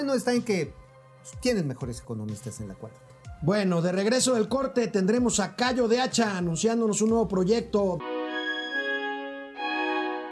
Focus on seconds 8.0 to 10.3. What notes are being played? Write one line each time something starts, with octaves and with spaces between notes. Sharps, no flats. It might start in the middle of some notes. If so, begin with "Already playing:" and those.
Already playing: B3 D#4 F#4
G#6
C#4 G#4
B3 D#4 F#4 G#5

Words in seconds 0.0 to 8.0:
bueno está en que tienen mejores economistas en la cuarta. Bueno, de regreso del corte tendremos a Cayo de Hacha anunciándonos un nuevo proyecto